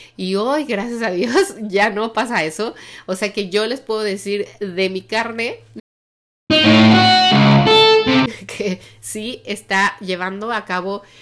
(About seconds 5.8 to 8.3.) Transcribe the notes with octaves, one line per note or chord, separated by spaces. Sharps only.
D#4
A2
F#4
C#2
A4
C3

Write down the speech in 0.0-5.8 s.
Y hoy, gracias a Dios, ya no pasa eso. O sea que yo les puedo decir de mi carne